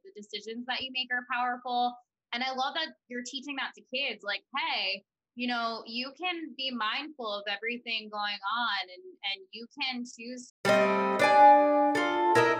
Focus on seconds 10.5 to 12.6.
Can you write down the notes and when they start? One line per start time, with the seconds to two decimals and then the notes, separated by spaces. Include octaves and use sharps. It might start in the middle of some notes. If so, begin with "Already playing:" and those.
10.65 G3 A3 C4 D#5
11.19 D4 D5 G#5
11.95 F4 A4
12.35 E4 A#4 D#5 E5